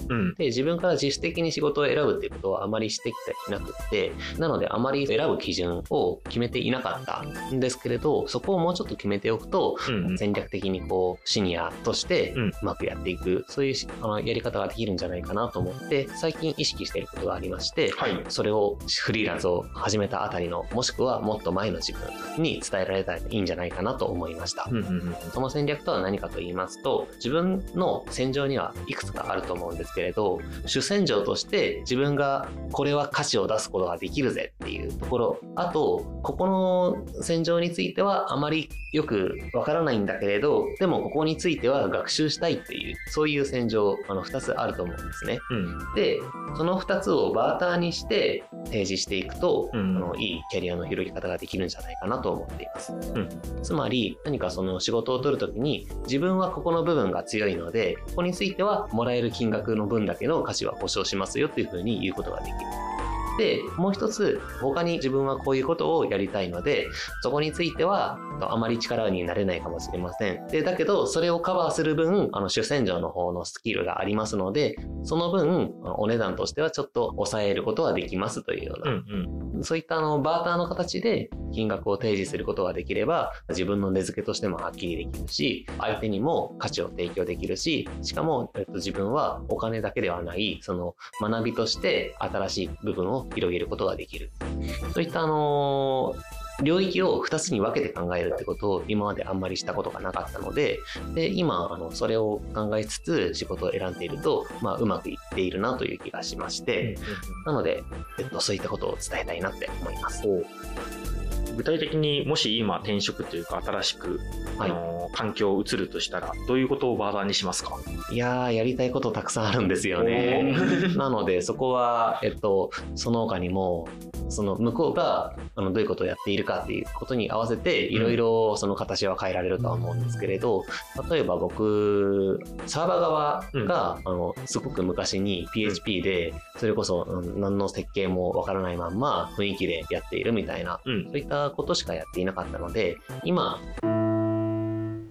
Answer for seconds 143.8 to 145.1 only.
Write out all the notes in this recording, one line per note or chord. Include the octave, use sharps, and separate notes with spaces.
A2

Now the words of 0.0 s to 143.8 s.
うん。で、自分から自主的に仕事を選ぶっていうことはあまりしてきていなくって、なのであまり選ぶ基準を決めていなかったんですけれど、そこをもうちょっと決めておくと、うんうん戦略的にこう、シニアとしてうまくやっていく、そういうしあのやり方ができるんじゃないかなと思って、最近意識していることがありまして、はい。それをフリーランスを始めたあたりの、もしくはもっと前の自分に伝えられたらいいんじゃないかなと思いました。その戦略とは何かと言いますと、自分の戦場にはいくつかあると思うんですけれど、主戦場として自分がこれは価値を出すことができるぜっていうところ、あと、ここの戦場についてはあまりよくわからないんだけれど、でもここについては学習したいっていう、そういう戦場、あの、二つあると思うんですね。うん。で、その二つをバーターにして提示していくと、うんあのいいキャリアの広げ方ができるんじゃないかなと思っています。んつまり、何かその仕事を取るときに、自分はここの部分が強いので、ここについてはもらえる金額の分だけの価値は保証しますよっていうふうに言うことができる。で、もう一つ、他に自分はこういうことをやりたいので、そこについては、あまり力になれないかもしれません。で、だけど、それをカバーする分、あの、主戦場の方のスキルがありますので、その分、お値段としてはちょっと抑えることはできますというよううな、んうん。そういったあの、バーターの形で金額を提示することができれば、自分の値付けとしてもはっきりできるし、相手にも価値を提供できるし、しかも、えっと、自分はお金だけではない、その、学びとして新しい部分を広げることができる。そういったあの 領域を2つに分けて考えるってことを今まであんまりしたことがなかったので、で、今、あの、それを考えつつ仕事を選んでいると、まあ、うまくいっているなという気がしまして、なので、えっと、そういったことを伝えたいなって思います。具体的にもし今転職というか新しく、はい。あの環境を移るとしたらどういうことをバーターにしますか？いやー、やりたいことたくさんあるんですよね。なので、そこは、えっと、その他にも、その向こうがあのどういうことをやっているかっていうことに合わせて、いろいろその形は変えられるとは思うんですけれど、例えば僕、サーバー側が、あの、すごく昔に PHP で、それこそ、うん何の設計もわからないまんま雰囲気でやっているみたいな、うん。そういったことしかやっていなかったので、今、